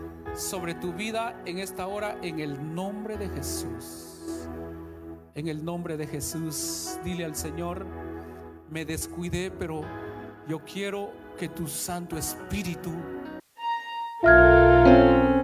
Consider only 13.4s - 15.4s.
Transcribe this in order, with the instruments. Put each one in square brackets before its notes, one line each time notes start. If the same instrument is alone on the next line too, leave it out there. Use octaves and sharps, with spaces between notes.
[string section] A#5
[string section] B1 A4 A#4 [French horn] F4 [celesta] E5 F6 G#6
[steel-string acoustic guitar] C4 C#4